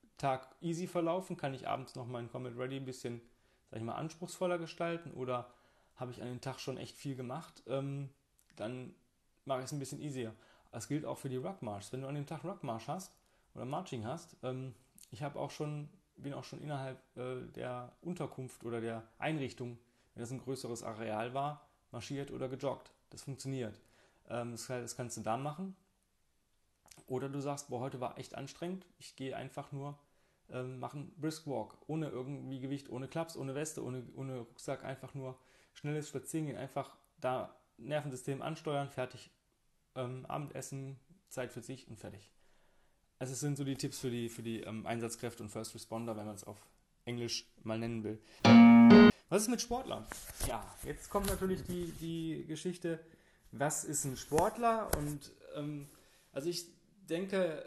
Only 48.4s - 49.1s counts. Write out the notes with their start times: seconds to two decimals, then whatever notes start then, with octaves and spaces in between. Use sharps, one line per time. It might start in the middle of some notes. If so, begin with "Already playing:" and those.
48.45 A#2
48.90 G#3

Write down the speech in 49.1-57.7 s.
Was ist mit Sportlern? Ja, jetzt kommt natürlich die, die Geschichte, was ist ein Sportler? Und ähm, also ich denke,